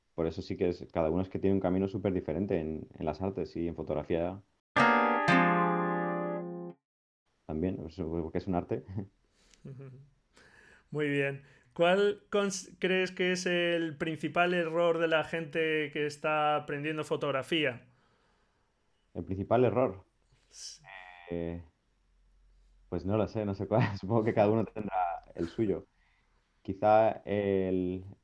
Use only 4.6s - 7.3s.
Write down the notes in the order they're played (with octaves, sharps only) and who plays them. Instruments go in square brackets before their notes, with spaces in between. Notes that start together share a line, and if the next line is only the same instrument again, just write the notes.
[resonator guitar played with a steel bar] A#3 B3 C#5 [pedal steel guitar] D4 G4 G#4
[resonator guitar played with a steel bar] F3 G#3 C4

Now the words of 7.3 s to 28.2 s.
también, porque es un arte. Muy bien. ¿Cuál crees que es el principal error de la gente que está aprendiendo fotografía? El principal error. Eh, pues no lo sé, no sé cuál. Supongo que cada uno tendrá el suyo. Quizá el,